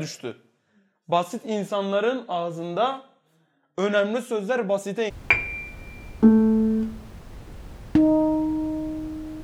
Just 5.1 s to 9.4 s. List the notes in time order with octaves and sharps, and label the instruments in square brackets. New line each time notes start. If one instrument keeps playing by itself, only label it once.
[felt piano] D7
A3
[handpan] D#4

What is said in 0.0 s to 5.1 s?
düştü. Basit insanların ağzında önemli sözler basite